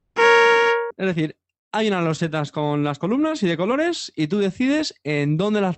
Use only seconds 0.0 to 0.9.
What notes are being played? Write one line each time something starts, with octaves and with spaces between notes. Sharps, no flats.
A#4 C#5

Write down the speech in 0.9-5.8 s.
Es decir, hay unas losetas con las columnas y de colores y tú decides en dónde las